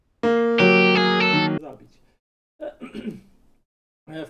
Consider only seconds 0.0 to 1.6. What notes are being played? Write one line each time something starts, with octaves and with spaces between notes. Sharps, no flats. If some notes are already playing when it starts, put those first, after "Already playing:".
A#3
F#3 G4
A#3 G#4
A4
D#3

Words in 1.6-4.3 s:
zabić. W